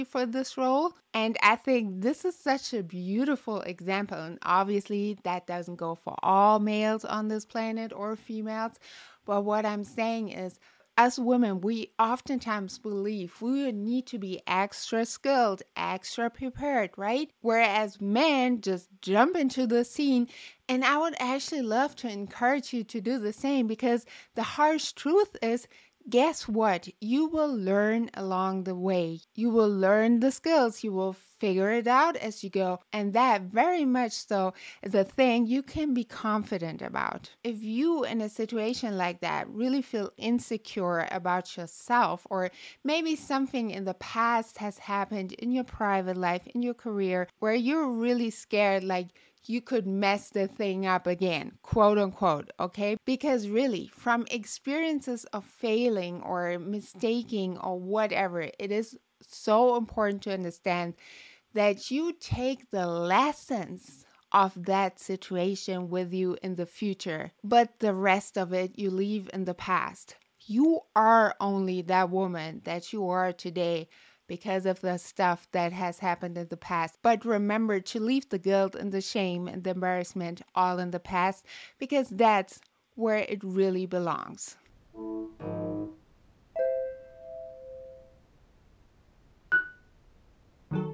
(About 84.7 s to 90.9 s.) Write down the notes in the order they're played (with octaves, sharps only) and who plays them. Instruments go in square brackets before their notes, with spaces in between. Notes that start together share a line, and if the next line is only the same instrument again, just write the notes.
[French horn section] A3 E4
[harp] G#1 [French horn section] F3 D#4 A#4
[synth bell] C5 E5
[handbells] F#6
[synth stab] D#3 F#3 A4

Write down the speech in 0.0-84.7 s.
for this role? And I think this is such a beautiful example. And obviously, that doesn't go for all males on this planet or females. But what I'm saying is, as women, we oftentimes believe we need to be extra skilled, extra prepared, right? Whereas men just jump into the scene. And I would actually love to encourage you to do the same because the harsh truth is guess what? You will learn along the way. You will learn the skills. You will figure it out as you go. And that very much so is a thing you can be confident about. If you, in a situation like that, really feel insecure about yourself, or maybe something in the past has happened in your private life, in your career, where you're really scared, like, you could mess the thing up again, quote unquote, okay? Because really, from experiences of failing or mistaking or whatever, it is so important to understand that you take the lessons of that situation with you in the future, but the rest of it you leave in the past. You are only that woman that you are today because of the stuff that has happened in the past. But remember to leave the guilt and the shame and the embarrassment all in the past because that's where it really belongs.